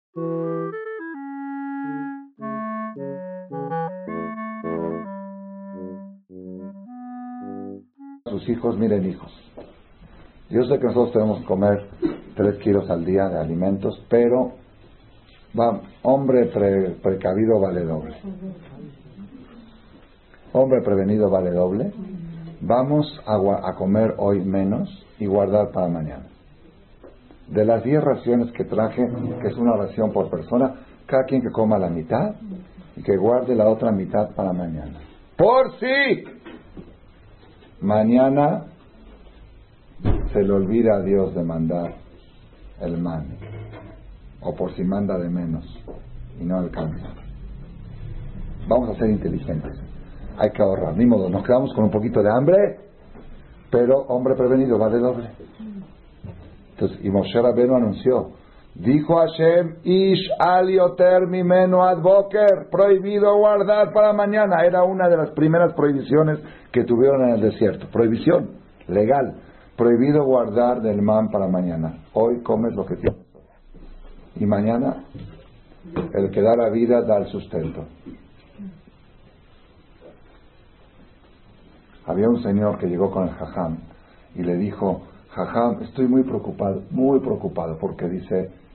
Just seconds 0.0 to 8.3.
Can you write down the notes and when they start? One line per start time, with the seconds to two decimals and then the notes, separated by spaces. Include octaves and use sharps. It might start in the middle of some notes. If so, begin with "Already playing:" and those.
0.16 E3 F#4
0.44 G4
0.72 A4
0.85 A4
0.99 E4
1.14 C#4
1.84 D3
2.39 C#3 A3
2.95 C#3 F#3
3.50 C#3 E3
3.70 E3
3.88 F#3
4.06 E2 A3
4.35 A3
4.63 E2 A3
4.77 G3
4.91 A3
5.04 G3
5.74 F#2
6.30 F#2
6.44 F#3
6.58 G3
6.73 G3
6.86 B3
7.41 G2
7.97 C#4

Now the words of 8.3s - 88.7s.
sus hijos? Miren hijos, yo sé que nosotros tenemos que comer tres kilos al día de alimentos, pero hombre precavido vale doble. Hombre prevenido vale doble. Vamos a, a comer hoy menos y guardar para mañana. De las diez raciones que traje, que es una ración por persona, cada quien que coma la mitad y que guarde la otra mitad para mañana. Por si mañana se le olvida a Dios de mandar el man, o por si manda de menos. y no alcanza. Vamos a ser inteligentes. Hay que ahorrar. Ni modo, nos quedamos con un poquito de hambre, pero hombre prevenido vale doble. Entonces, y Moshe Rabbeinu anunció, dijo Hashem, Ish alioter mimeno advoker, prohibido guardar para mañana. Era una de las primeras prohibiciones que tuvieron en el desierto. Prohibición legal. Prohibido guardar del man para mañana. Hoy comes lo que tienes. Y mañana el que da la vida da el sustento. Había un señor que llegó con el jajam y le dijo, jajam, estoy muy preocupado, muy preocupado, porque dice,